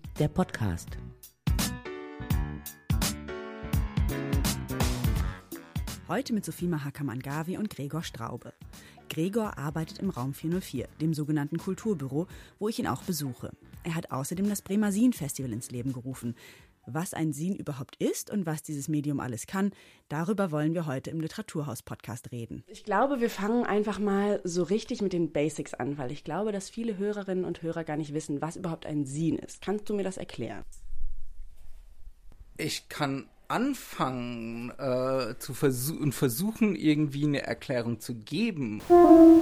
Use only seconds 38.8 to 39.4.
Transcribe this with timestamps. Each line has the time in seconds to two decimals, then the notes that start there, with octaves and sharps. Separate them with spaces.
38.90 F4
39.04 D#4
39.09 E4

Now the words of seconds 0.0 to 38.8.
der Podcast. Heute mit Sophie Mahakamangavi und Gregor Straube. Gregor arbeitet im Raum 404, dem sogenannten Kulturbüro, wo ich ihn auch besuche. Er hat außerdem das Bremer Sin Festival ins Leben gerufen. Was ein Sin überhaupt ist und was dieses Medium alles kann, darüber wollen wir heute im Literaturhaus-Podcast reden. Ich glaube, wir fangen einfach mal so richtig mit den Basics an, weil ich glaube, dass viele Hörerinnen und Hörer gar nicht wissen, was überhaupt ein Sin ist. Kannst du mir das erklären? Ich kann anfangen äh, zu versuchen versuchen irgendwie eine Erklärung zu geben.